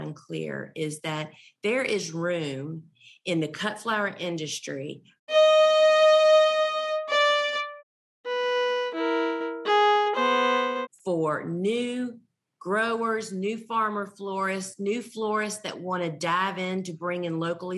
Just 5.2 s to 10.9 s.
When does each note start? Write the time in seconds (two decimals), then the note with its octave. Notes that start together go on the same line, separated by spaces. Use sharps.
5.31 D#5
7.10 D5
8.26 B4
8.94 E4 A#4
9.66 G#4
10.16 B3 C5